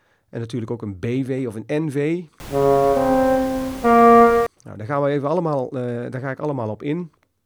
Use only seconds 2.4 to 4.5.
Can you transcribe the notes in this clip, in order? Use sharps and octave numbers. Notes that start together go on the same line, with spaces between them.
C#3
C4
A#3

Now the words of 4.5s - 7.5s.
Nou, daar gaan we even allemaal, uh, daar ga ik allemaal op in.